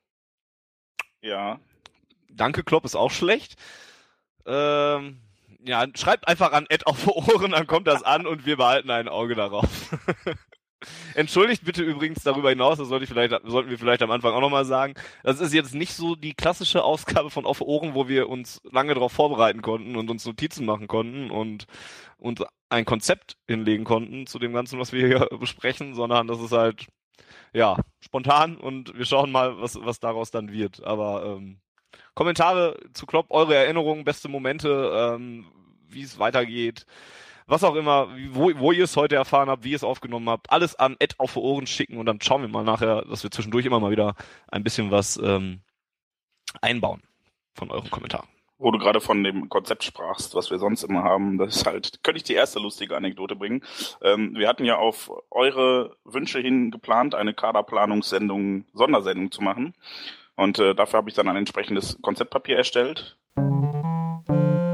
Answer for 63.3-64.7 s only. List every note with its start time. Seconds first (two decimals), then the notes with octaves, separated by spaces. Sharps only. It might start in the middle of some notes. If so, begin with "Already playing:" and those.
63.37 C#3 G3
63.50 E3
63.61 D3
63.73 D3
63.83 E3
64.29 D3 F3